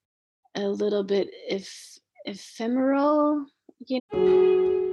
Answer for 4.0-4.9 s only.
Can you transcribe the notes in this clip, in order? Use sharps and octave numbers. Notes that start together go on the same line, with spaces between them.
F#3 G#4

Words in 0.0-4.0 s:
a little bit if ephemeral, you